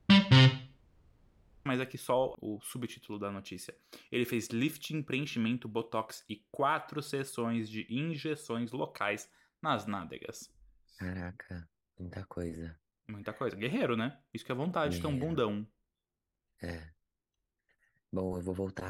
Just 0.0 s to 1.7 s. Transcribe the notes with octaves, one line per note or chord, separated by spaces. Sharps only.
G3
C3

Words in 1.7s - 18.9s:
mas aqui só o subtítulo da notícia. Ele fez lifting, preenchimento, botox e quatro sessões de injeções locais nas nádegas. Caraca, muita coisa. Muita coisa. Guerreiro, né? Isso que é vontade um Guerreiro. bundão. É. Bom, eu vou voltar